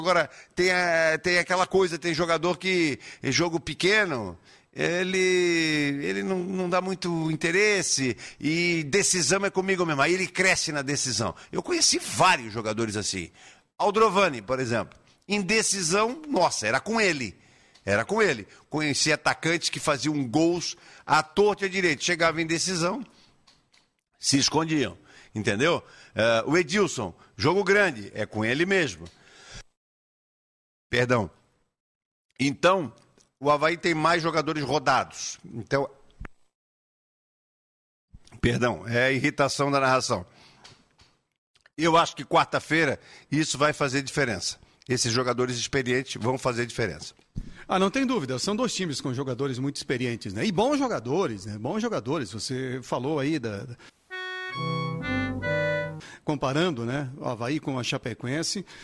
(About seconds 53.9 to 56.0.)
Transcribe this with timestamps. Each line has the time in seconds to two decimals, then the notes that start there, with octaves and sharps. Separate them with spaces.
54.11 F#4
54.52 C3 E3 C#6
55.02 G1 C4 D4
55.42 D#3 B4 D5